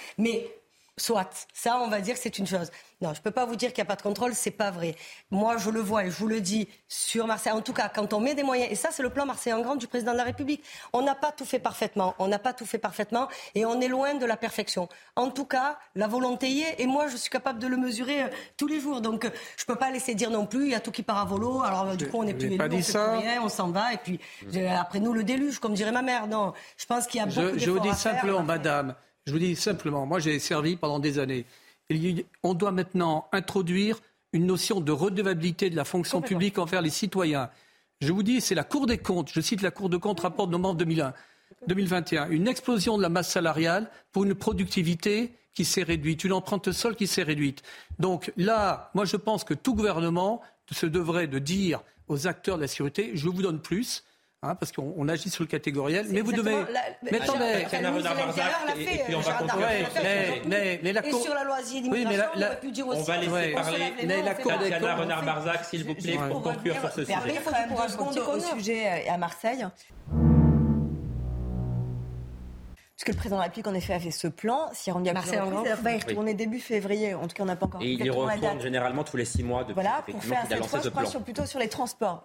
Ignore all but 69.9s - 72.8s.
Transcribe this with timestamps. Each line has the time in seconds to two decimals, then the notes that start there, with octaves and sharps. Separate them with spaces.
70.11 D#2 D3 E3 A3
71.02 B1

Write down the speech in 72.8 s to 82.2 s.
Puisque le président de la République, en effet, a fait ce plan, s'y est rendu à Marseille plusieurs reprises. encore Il va y retourner début février. En tout cas, on n'a pas encore Et il y retourne généralement tous les six mois depuis Voilà, pour faire cette fois, ce je crois, sur, plutôt sur les transports.